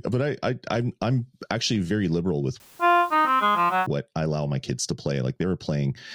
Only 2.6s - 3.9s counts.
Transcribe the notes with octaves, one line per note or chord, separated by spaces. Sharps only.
F4
D#4
C4
G#3
F3
F#3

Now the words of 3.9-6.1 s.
what I allow my kids to play. Like they were playing,